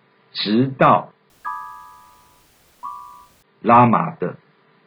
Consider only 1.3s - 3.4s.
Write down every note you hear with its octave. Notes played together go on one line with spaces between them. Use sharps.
A5 B5 D6 D#6 G#6
B5 C#6 D6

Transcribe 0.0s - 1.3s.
直到